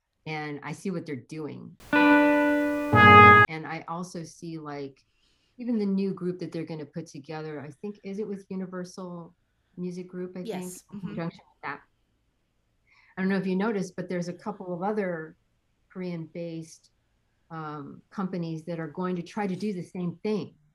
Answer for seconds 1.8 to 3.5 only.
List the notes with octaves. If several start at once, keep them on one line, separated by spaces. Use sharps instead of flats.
D4 B4
G2 A#2 G#4